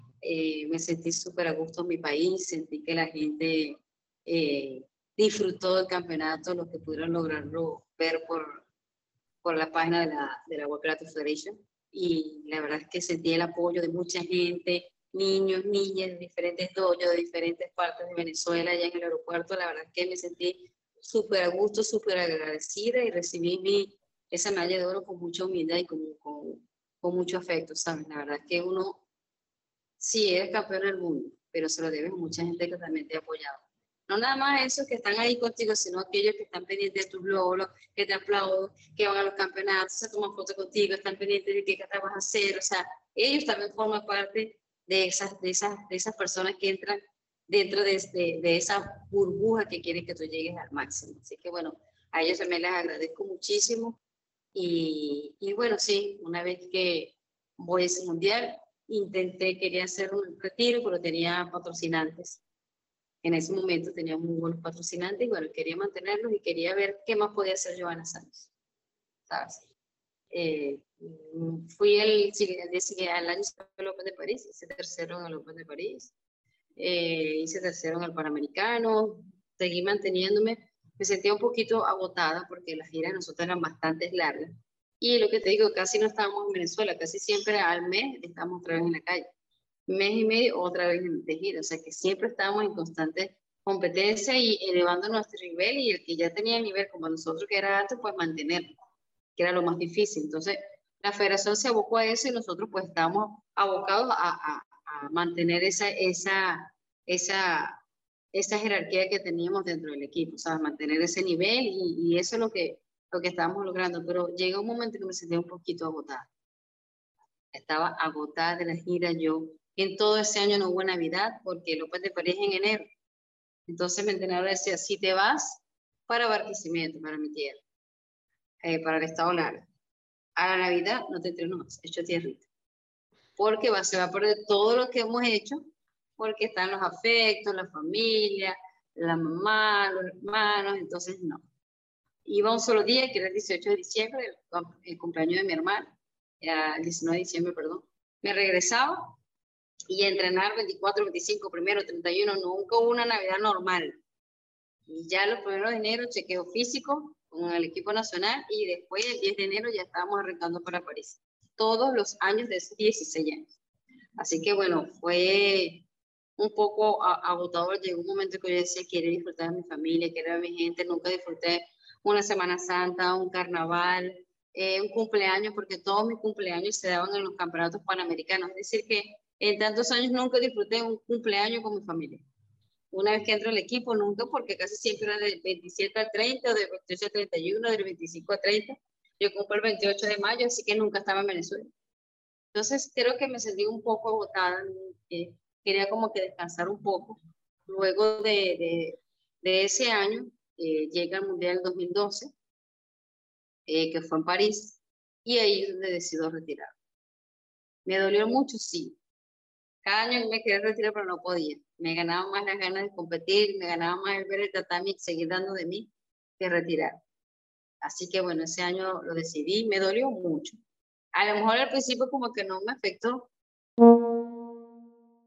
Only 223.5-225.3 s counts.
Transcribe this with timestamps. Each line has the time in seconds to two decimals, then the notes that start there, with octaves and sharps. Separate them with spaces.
223.79 A#3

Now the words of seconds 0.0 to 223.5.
Eh, me sentí súper a gusto en mi país, sentí que la gente eh, disfrutó del campeonato, lo que pudieron lograrlo ver por, por la página de la, de la World Karate Federation. Y la verdad es que sentí el apoyo de mucha gente, niños, niñas de diferentes dojos, de diferentes partes de Venezuela, allá en el aeropuerto. La verdad es que me sentí súper a gusto, súper agradecida y recibí mi, esa medalla de oro con mucha humildad y con, con, con mucho afecto, ¿sabes? La verdad es que uno sí es campeón del mundo, pero se lo debe a mucha gente que también te ha apoyado. No nada más esos que están ahí contigo, sino aquellos que están pendientes de tus logros, que te aplauden, que van a los campeonatos, se toman fotos contigo, están pendientes de qué te vas a hacer. O sea, ellos también forman parte de esas, de esas, de esas personas que entran dentro de, de, de esa burbuja que quieren que tú llegues al máximo. Así que bueno, a ellos también les agradezco muchísimo y, y, bueno, sí, una vez que voy a ese mundial, intenté, quería hacer un retiro, pero tenía patrocinantes. En ese momento tenía muy buenos patrocinantes y bueno, quería mantenerlos y quería ver qué más podía hacer Joana Sánchez. ¿Sabes? Eh, fui el, al año el Open de París, hice tercero en el Open de París, eh, hice tercero en el Panamericano, seguí manteniéndome, me sentía un poquito agotada porque las giras nosotros eran bastante largas. Y lo que te digo, casi no estábamos en Venezuela, casi siempre al mes estábamos otra vez en la calle. Mes y medio otra vez de gira, o sea que siempre estábamos en constante competencia y elevando nuestro nivel y el que ya tenía nivel como nosotros que era alto, pues mantenerlo, que era lo más difícil. Entonces, la federación se abocó a eso y nosotros pues estábamos abocados a, a, a mantener esa, esa, esa esa jerarquía que teníamos dentro del equipo, o sea, mantener ese nivel y, y, eso es lo que, lo que estábamos logrando, pero llega un momento que me sentía un poquito agotada. Estaba agotada de la gira yo. En todo ese año no hubo Navidad porque López de París en enero. Entonces mi entrenador decía, si te vas para Barquisimeto, para mi tierra, eh, para el Estado Lara, a la Navidad no te entreno más, hecho tierrita. Porque va, se va a perder todo lo que hemos hecho, porque están los afectos, la familia, la mamá, los hermanos, entonces no. Iba un solo día, que era el 18 de diciembre, el, cumpleaños de mi hermana, el 19 de diciembre, perdón. Me regresaba y a entrenar 24, 25, primero, 31, nunca hubo una Navidad normal. Y ya los primeros de enero, chequeo físico con el equipo nacional y después el 10 de enero ya estábamos arrancando para París. Todos los años de esos 16 años. Así que bueno, fue un poco agotador. Llegó un momento que yo decía, quiero disfrutar de mi familia, quiero ver a mi gente. Nunca disfruté una Semana Santa, un carnaval, eh, un cumpleaños, porque todos mis cumpleaños se daban en los campeonatos panamericanos. Es decir, que en tantos años nunca disfruté un cumpleaños con mi familia. Una vez que entro al equipo, nunca, porque casi siempre era del 27 al 30, o del 28 al 31, del 25 al 30. Yo cumplo el 28 de mayo, así que nunca estaba en Venezuela. Entonces, creo que me sentí un poco agotada. Eh, quería como que descansar un poco. Luego de, de, ese año, eh, llega el Mundial 2012, eh, que fue en París, y ahí es donde decido retirar. Me dolió mucho, sí. Cada año me quería retirar, pero no podía. Me ganaba más las ganas de competir, me ganaba más el ver el tatami seguir dando de mí que retirar. Así que bueno, ese año lo decidí, me dolió mucho. A lo mejor al principio como que no me afectó,